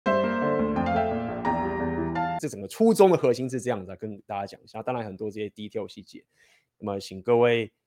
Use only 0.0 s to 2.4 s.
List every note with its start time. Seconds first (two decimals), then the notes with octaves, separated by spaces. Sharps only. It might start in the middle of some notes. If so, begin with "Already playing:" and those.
0.06 G2 C5 E5
0.24 A#3
0.42 D3
0.59 D2
0.76 F2 G5
0.86 F5
0.94 A3 E5 G5
1.11 A#2
1.28 A#1
1.45 E2 G5 A#5
1.63 G3
1.80 E2
1.98 E3
2.15 F5 A5